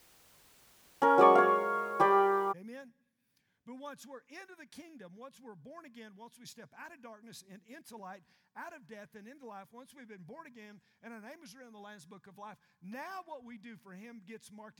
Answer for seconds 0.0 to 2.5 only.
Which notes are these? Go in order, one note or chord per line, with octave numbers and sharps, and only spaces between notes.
C#4 A#4
F#3 G#3 D5 C#6
C#5 F5
G3 G4 D5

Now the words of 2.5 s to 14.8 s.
Amen? But once we're into the kingdom, once we're born again, once we step out of darkness and into light, out of death and into life, once we've been born again and our name is written in the Lamb's book of life, now what we do for him gets marked